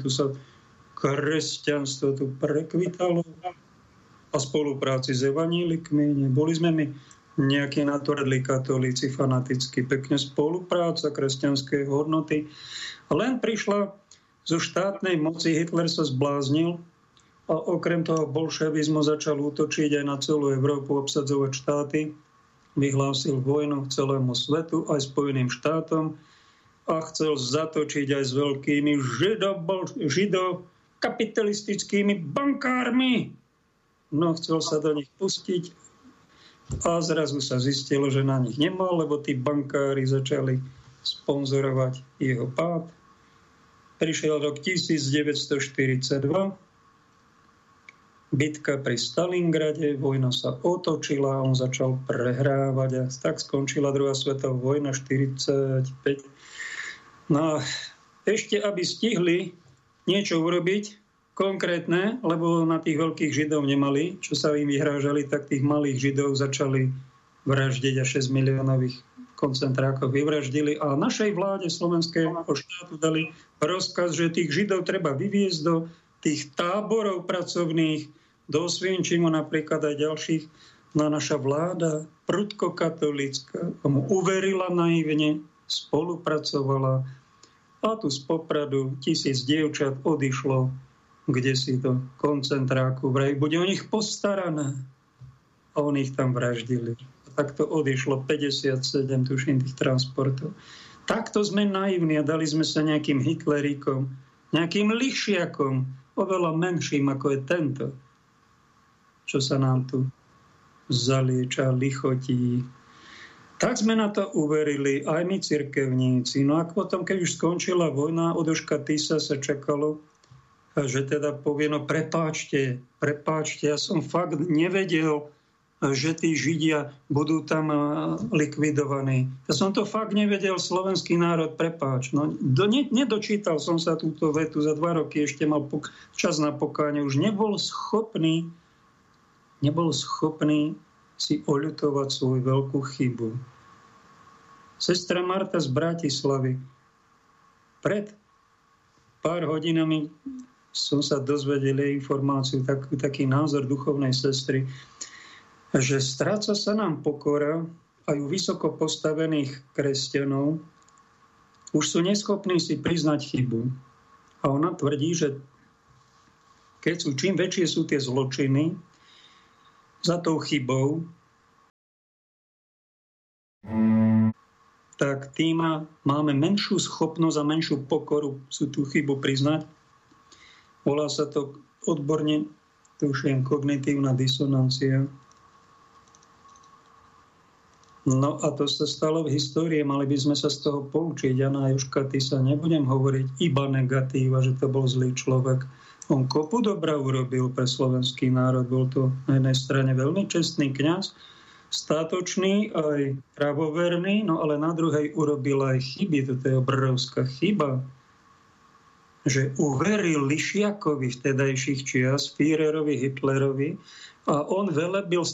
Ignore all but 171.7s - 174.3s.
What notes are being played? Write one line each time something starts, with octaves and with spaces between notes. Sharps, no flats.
A2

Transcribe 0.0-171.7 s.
Tu sa kresťanstvo tu prekvitalo a spolupráci s evanílikmi. Neboli sme my nejakí natvrdlí katolíci, fanaticky, pekne spolupráca, kresťanské hodnoty. Len prišla zo štátnej moci, Hitler sa zbláznil a okrem toho bolševizmu začal útočiť aj na celú Európu, obsadzovať štáty, vyhlásil vojnu celému svetu, aj Spojeným štátom a chcel zatočiť aj s veľkými žido, žido kapitalistickými bankármi, no chcel sa do nich pustiť a zrazu sa zistilo, že na nich nemal, lebo tí bankári začali sponzorovať jeho pád. Prišiel rok 1942, bitka pri Stalingrade, vojna sa otočila, on začal prehrávať a tak skončila druhá svetová vojna 45. No a ešte, aby stihli niečo urobiť, konkrétne, lebo na tých veľkých židov nemali, čo sa im vyhrážali, tak tých malých židov začali vraždiť a 6 miliónových koncentrákov vyvraždili a našej vláde slovenského štátu dali rozkaz, že tých židov treba vyviezť do tých táborov pracovných, do Svienčimu napríklad aj ďalších. No naša vláda, prudko katolická, mu uverila naivne, spolupracovala a tu z Popradu tisíc dievčat odišlo kde si to koncentráku, vraj bude o nich postarané. A oni ich tam vraždili. A takto odišlo 57, tuším, tých transportov. Takto sme naivní a dali sme sa nejakým Hitleríkom, nejakým lišiakom, oveľa menším ako je tento, čo sa nám tu zalieča, lichotí. Tak sme na to uverili, aj my cirkevníci. No a potom, keď už skončila vojna, od Oška Tisa sa čakalo, že teda povie, no prepáčte, prepáčte, ja som fakt nevedel, že tí Židia budú tam likvidovaní. Ja som to fakt nevedel, slovenský národ, prepáč. No, do, ne, nedočítal som sa túto vetu, za dva roky ešte mal pok- čas na pokáne, už nebol schopný, nebol schopný si oľutovať svoju veľkú chybu. Sestra Marta z Bratislavy pred pár hodinami som sa dozvedel informáciu, tak, taký názor duchovnej sestry, že stráca sa nám pokora aj u vysoko postavených kresťanov, už sú neschopní si priznať chybu. A ona tvrdí, že keď sú, čím väčšie sú tie zločiny za tou chybou,